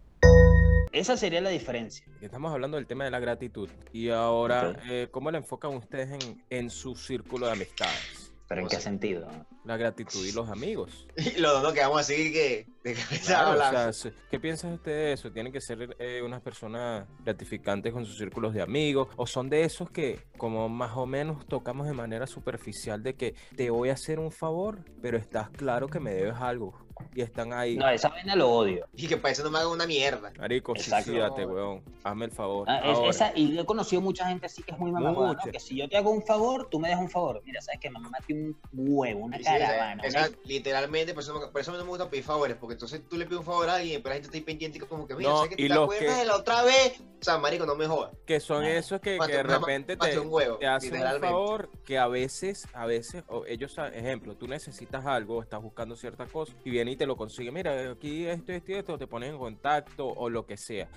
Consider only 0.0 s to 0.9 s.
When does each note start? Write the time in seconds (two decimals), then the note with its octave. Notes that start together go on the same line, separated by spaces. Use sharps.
0.23 A1 E2 B4 A#6